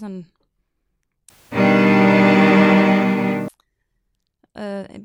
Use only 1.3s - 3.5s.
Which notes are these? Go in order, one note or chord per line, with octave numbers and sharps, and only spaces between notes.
B2 D#3 G3 D4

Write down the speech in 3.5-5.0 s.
eh,